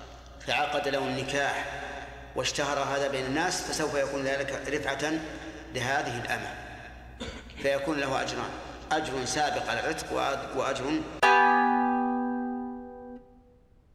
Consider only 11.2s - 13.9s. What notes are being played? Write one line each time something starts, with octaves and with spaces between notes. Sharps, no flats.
B3 G4 G#5 D6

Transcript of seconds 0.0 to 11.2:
فعقد له النكاح واشتهر هذا بين الناس فسوف يكون ذلك رفعة لهذه الأمة. فيكون له أجران أجر سابق على العتق وأجر